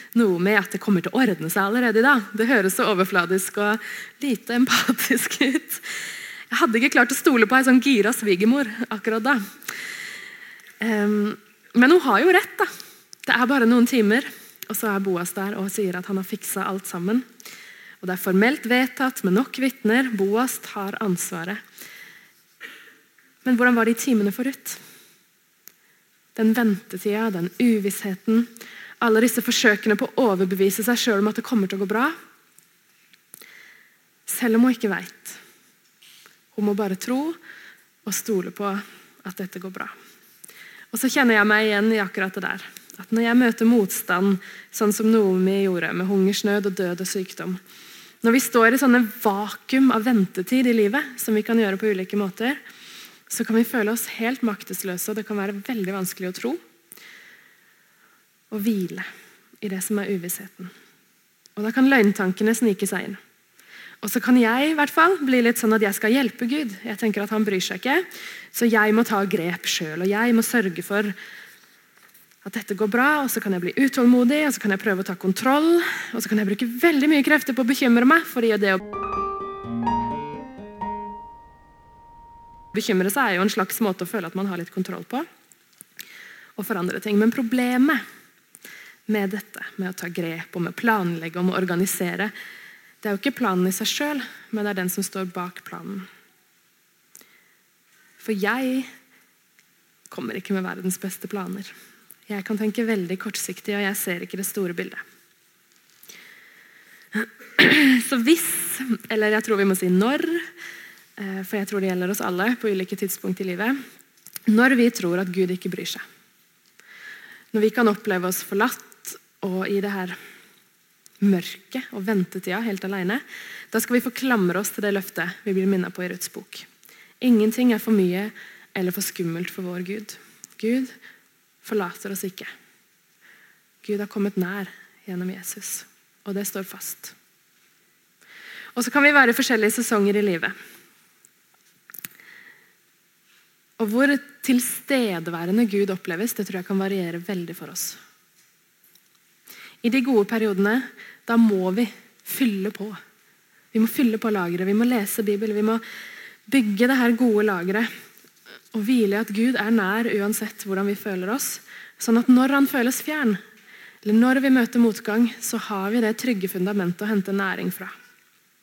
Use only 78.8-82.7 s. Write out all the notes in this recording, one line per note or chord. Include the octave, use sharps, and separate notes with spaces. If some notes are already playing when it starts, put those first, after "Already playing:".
Already playing: G#3
G4 D6
D#6
G4 D6
G4
A#2
G#5
G#3 A#5
D3
C4
G#3
G#3 A#5